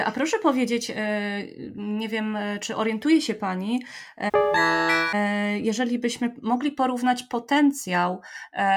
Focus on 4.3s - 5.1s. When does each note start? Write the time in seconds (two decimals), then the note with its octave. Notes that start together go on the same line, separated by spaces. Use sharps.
4.34 G#4 D5
4.54 E3 A5 G#6 A#6 B6
4.88 F#6 B6 D7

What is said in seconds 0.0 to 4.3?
A proszę powiedzieć, nie wiem, czy orientuje się Pani,